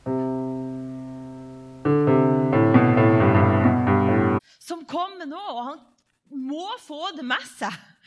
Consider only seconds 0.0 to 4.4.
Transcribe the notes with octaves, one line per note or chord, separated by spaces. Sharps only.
C3
D3
C3
A2
B2
A2
G2
G2
A2
B2
G2
A2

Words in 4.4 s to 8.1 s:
som kommer nå, og han må få det med seg.